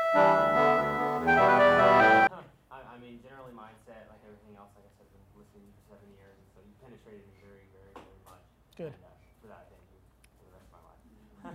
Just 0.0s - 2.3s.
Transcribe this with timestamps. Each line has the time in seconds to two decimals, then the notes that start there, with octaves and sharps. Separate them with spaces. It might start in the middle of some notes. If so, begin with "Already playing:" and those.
Already playing: E5
0.15 E3 G3 D4
0.35 D2
0.55 D3 B3
0.76 D2
0.97 D3 B3
1.17 E2
1.27 G5
1.37 B2 G3 B3 E5
1.47 B4
1.58 E2 D5
1.78 B2 G3 B3 E5
1.98 A2 G5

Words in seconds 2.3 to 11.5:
I, I mean, generally mindset, like everything else, like I said, I've been listening to you for seven years, and so you penetrated me very, very, very much. Good. And, uh, for that, thank you for the rest of my life.